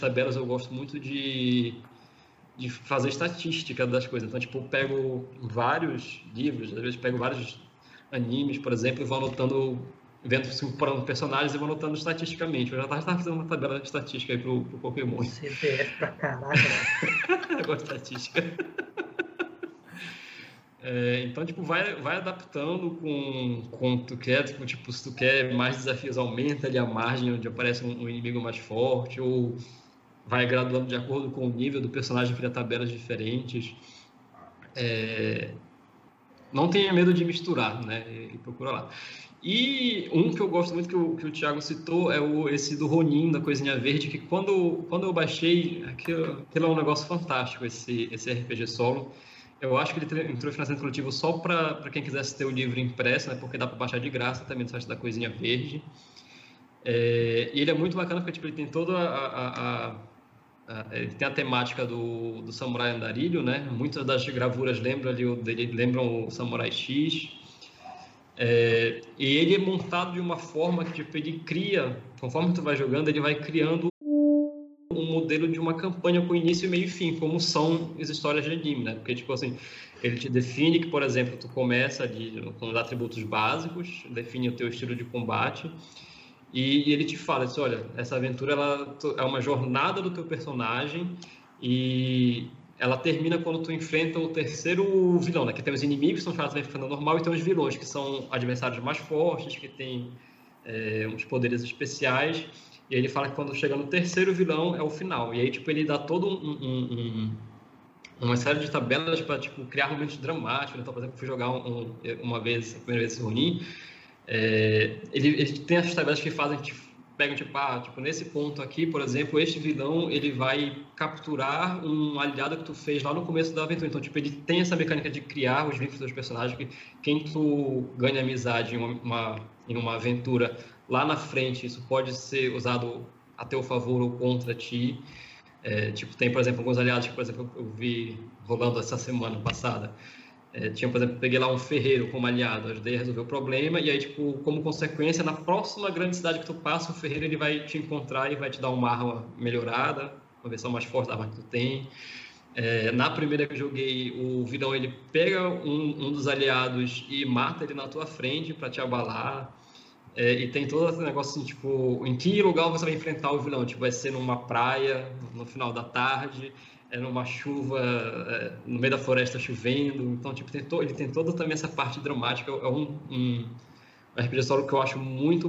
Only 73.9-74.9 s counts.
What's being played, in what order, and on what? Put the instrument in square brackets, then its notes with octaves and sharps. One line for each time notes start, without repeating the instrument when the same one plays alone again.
[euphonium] D4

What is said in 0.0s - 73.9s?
tabelas eu gosto muito de de fazer estatística das coisas. Então, tipo, eu pego vários livros, às vezes pego vários animes, por exemplo, e vou anotando, vendo assim, personagens e vou anotando estatisticamente. Eu já estava fazendo uma tabela de estatística aí pro, pro Pokémon. CPF pra caralho. de estatística. É, então, tipo, vai, vai adaptando com, com tu quer, tipo, tipo, se tu quer mais desafios, aumenta ali a margem onde aparece um, um inimigo mais forte, ou vai graduando de acordo com o nível do personagem, cria tabelas diferentes. É, não tenha medo de misturar, né? E procura lá. E um que eu gosto muito que o, que o Thiago citou é o, esse do Ronin, da Coisinha Verde, que quando, quando eu baixei, aquilo, aquilo é um negócio fantástico, esse, esse RPG solo. Eu acho que ele entrou em financiamento coletivo só para quem quisesse ter o livro impresso, né, porque dá para baixar de graça também no site da Coisinha Verde. É, e ele é muito bacana porque tipo, ele tem toda a, a, a, ele tem a temática do, do Samurai Andarilho, né? Muitas das gravuras lembram ali, lembram o Samurai X. É, e ele é montado de uma forma que tipo, ele cria, conforme tu vai jogando, ele vai criando